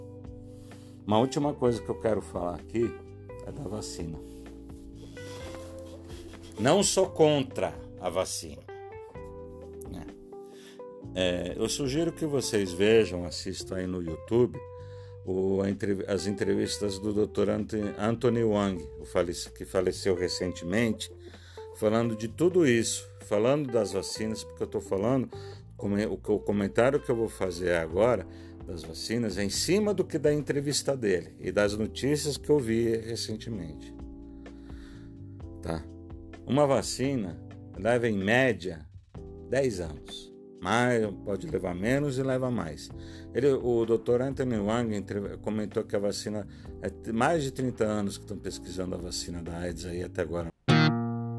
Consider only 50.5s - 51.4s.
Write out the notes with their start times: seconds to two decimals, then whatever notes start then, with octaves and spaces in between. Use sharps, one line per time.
50.69 A#2 D#3